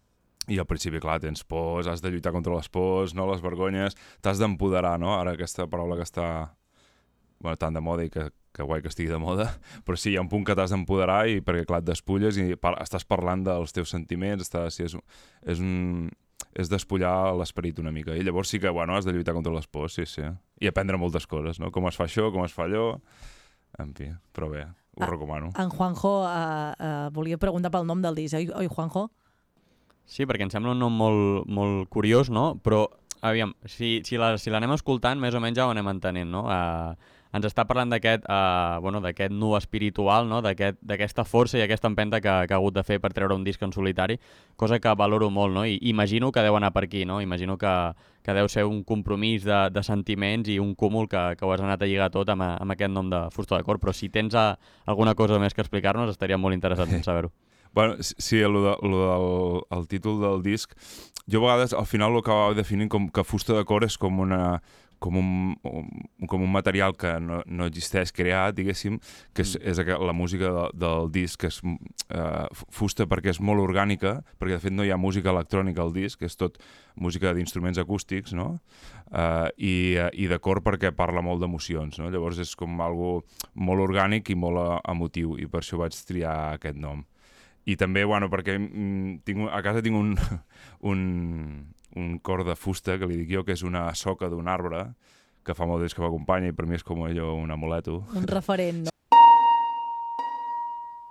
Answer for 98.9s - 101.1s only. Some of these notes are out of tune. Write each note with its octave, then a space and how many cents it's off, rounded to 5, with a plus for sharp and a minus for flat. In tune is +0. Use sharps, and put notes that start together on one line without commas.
A#5 +0
A#5 +25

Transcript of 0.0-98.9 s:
i al principi, clar, tens pors, has de lluitar contra les pors, no? les vergonyes, t'has d'empoderar, no? Ara aquesta paraula que està bueno, tan de moda i que, que guai que estigui de moda, però sí, hi ha un punt que t'has d'empoderar i perquè clar, et despulles i par estàs parlant dels teus sentiments, estàs, sí, és, és un és despullar l'esperit una mica. I llavors sí que, bueno, has de lluitar contra les pors, sí, sí. I aprendre moltes coses, no? Com es fa això, com es fa allò... En fi, però bé, ho Ah, recomano. En Juanjo uh, uh, volia preguntar pel nom del disc, oi, oi Juanjo? Sí, perquè em sembla un nom molt, molt curiós, no? Però, aviam, si, si la- si l'anem escoltant, més o menys ja ho anem entenent, no? Uh, ens està parlant d'aquest uh, bueno, d'aquest nu espiritual, no? d'aquest- d'aquesta força i aquesta empenta que, que ha hagut de fer per treure un disc en solitari, cosa que valoro molt, no? I imagino que deu anar per aquí, no? Imagino que, que deu ser un compromís de, de sentiments i un cúmul que, que ho has anat a lligar tot amb, amb aquest nom de Fusta de Cor, però si tens uh, alguna cosa més que explicar-nos, estaria molt interessant en saber-ho. Bueno, sí, el, de, lo del el títol del disc, jo a vegades al final ho acabava definint com que fusta de cor és com una com un, un- com un material que no, no existeix creat, diguéssim, que és, és aqu- la música de, del disc, que és eh, fusta perquè és molt orgànica, perquè de fet no hi ha música electrònica al disc, és tot música d'instruments acústics, no? Eh, i, eh, I de cor perquè parla molt d'emocions, no? Llavors és com algo molt orgànic i molt eh, emotiu, i per això vaig triar aquest nom. I també, bueno, perquè mm, tinc, a casa tinc un, un, un cor de fusta, que li dic jo, que és una soca d'un arbre, que fa molt temps que m'acompanya i per mi és com allò un amuleto. Un referent, no?